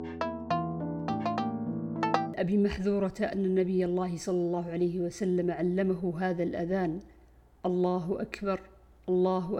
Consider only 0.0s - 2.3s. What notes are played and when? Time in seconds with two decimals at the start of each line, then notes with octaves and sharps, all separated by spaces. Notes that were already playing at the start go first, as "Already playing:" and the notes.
Already playing: E2
0.21 A#3 E4
0.50 E3 F4
0.80 D4
1.08 A2 G4
1.26 F4
1.38 A#3 G4
1.66 E3
1.96 E4
2.03 A4
2.14 G4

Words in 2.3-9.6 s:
أبي محذورة أن النبي الله صلى الله عليه وسلم علمه هذا الأذان الله أكبر الله